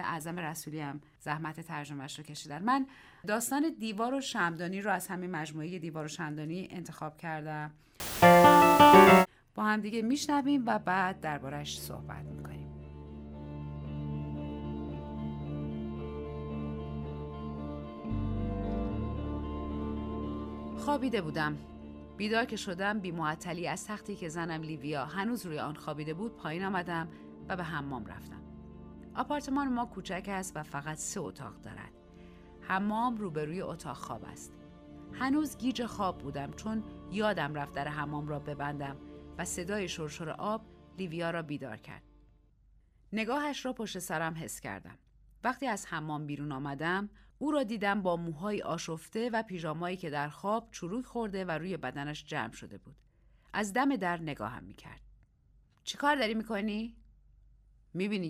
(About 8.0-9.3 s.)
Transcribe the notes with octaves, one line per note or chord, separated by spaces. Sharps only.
F3 F4 D5
D4
E5
D4
G3 F#4 G4 C#5
F#3 E5 F5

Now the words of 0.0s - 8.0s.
اعظم رسولی هم زحمت ترجمهش رو کشیدن. من داستان دیوار و شمدانی رو از همین مجموعه دیوار و شمدانی انتخاب کردم.